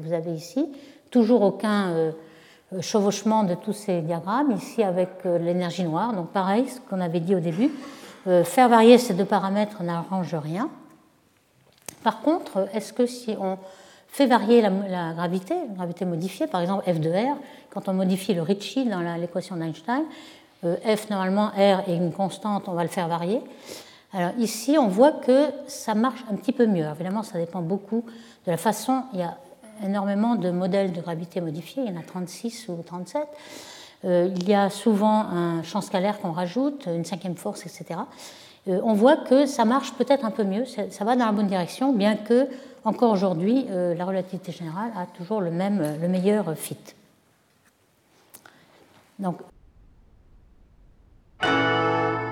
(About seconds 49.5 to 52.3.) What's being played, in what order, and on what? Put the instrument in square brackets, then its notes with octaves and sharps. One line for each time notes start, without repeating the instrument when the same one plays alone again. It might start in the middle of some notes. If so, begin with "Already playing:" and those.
[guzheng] A#2 C#4 A#4 [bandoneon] E3 [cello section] A4 [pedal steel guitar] F#5